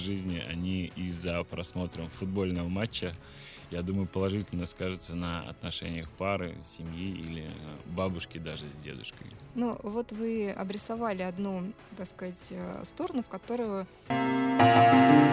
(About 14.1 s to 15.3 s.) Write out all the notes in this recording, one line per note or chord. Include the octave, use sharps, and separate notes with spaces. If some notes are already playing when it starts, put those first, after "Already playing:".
Already playing: C3 A#3
A#2
A#2
C3
D3